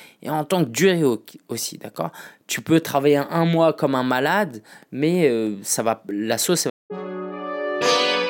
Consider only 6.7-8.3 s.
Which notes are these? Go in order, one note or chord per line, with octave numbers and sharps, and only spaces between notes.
F#3 D4 G#4
D5
A#3 B3 B4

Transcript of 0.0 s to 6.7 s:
Et en tant que durée aussi, d'accord? Tu peux travailler un mois comme un malade, mais euh, ça va, la sauce, ça